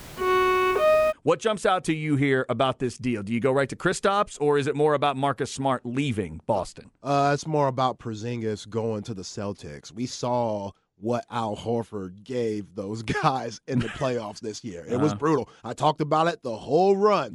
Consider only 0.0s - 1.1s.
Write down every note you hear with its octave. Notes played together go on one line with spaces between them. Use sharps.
F#4
D#5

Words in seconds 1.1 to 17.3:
What jumps out to you here about this deal? Do you go right to Kristaps or is it more about Marcus Smart leaving Boston? Uh, it's more about Porzingis going to the Celtics. We saw what Al Horford gave those guys in the playoffs this year. It uh-huh. was brutal. I talked about it the whole run.